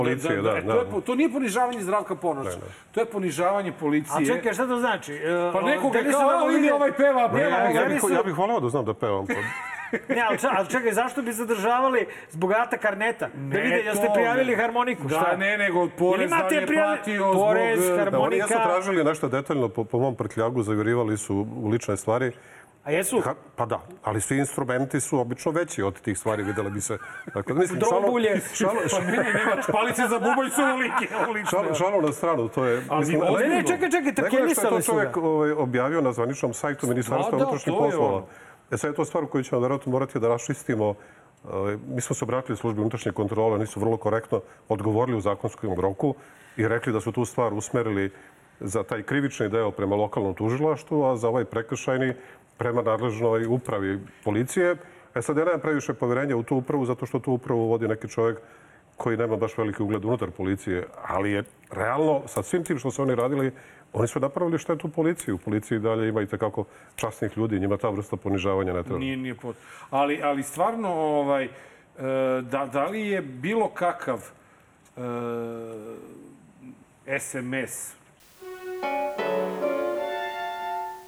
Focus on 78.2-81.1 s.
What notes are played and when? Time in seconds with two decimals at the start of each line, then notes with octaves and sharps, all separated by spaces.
78.40 F#4
78.83 C#4 D5 G#5
79.18 D3 F#3 G#4 A4 B4 E5
79.62 C#4 F4 D5
79.98 F#4 F5 A5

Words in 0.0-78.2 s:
policije. Da, da, to, je, po- to nije ponižavanje Zdravka Ponoša. To je ponižavanje policije. A čekaj, šta to znači? E, Pa nekoga su kao, "Evo, vidi ovaj peva, Ne, peva. ja, ja, tebi bih, ja bih voleo da znam da pevam. Pa, Ne, ali, ali čekaj, zašto bi zadržavali zbog Ata Karneta? da vide, jel ste to, prijavili ne. harmoniku? Da, šta? ne, nego porez nam je prijavi- platio porez, zbog... e, da, oni jesu harmonika. tražili nešto detaljno po, po mom prtljagu, zavirivali su u lične stvari. A jesu? Ha, pa da, ali svi instrumenti su obično veći od tih stvari, videli bi se. Dakle, mislim, Drobulje. šalo, Pa šalo, ne, ne, nema, palice za bubanj su ulike. šalo, šalo na stranu, to je... Ali mislim, ozbiljno. Ne, ne, čekaj, čekaj, Nego je što je trkelisali to su čovjek ga. ovaj, objavio na zvaničnom sajtu Ministarstva Da, da, unutrašnjih poslova. E sad je to stvar koju ćemo verovatno morati da raščistimo. E, Mi smo se obratili službi unutrašnje kontrole, oni su vrlo korektno odgovorili u zakonskom roku i rekli da su tu stvar usmerili za taj krivični deo prema lokalnom tužilaštvu, a za ovaj prekršajni prema nadležnoj upravi policije. E sad ja nemam previše poverenja u tu upravu, zato što tu upravu vodi neki čovjek koji nema baš veliki ugled unutar policije, ali je realno, sa svim tim što su oni radili, oni su napravili štetu policiji. U policiji dalje ima i tekako časnih ljudi, njima ta vrsta ponižavanja ne treba. Nije, nije pot. Ali, ali stvarno, ovaj, e, da, da li je bilo kakav e, SMS,